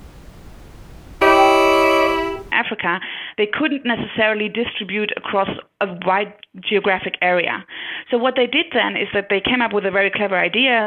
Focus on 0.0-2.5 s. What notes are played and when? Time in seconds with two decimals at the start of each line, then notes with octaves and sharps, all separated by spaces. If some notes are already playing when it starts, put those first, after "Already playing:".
1.22 E4 G4 C#5 D#5 D6